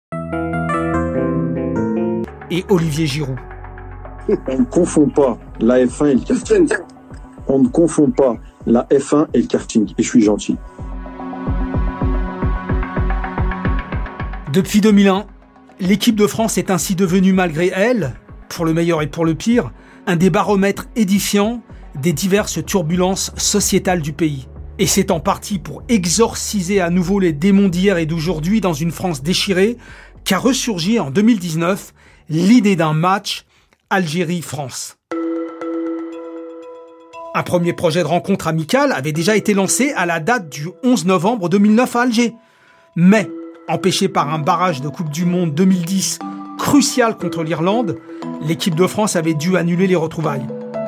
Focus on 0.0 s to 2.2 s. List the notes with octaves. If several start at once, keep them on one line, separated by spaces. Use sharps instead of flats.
E2 E5
E3 F5
E2 F5
D5
E3 E5
E2 C5
C3 E3
E2
C3 E3
A2 A#4
F3